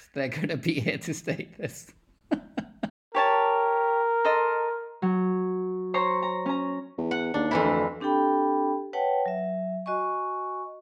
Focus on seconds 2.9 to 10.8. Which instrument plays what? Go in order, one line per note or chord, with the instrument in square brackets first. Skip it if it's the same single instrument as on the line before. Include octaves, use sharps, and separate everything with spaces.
[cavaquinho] G4 C#5 A5 [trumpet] A#4
[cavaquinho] A4 D#5 C6
[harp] F#3
C5 C#5 A#5
A#5
C#4 A#5
[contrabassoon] E2
[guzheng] F#5
[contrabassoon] D#2 [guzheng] D4
[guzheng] F2 E3 E4
[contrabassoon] D2
[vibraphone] C4 D4 G4 A4 G5 B5
B4 C#5 F#5 G5 A5
F#3 E5
F#4 D#5 G#5 C#6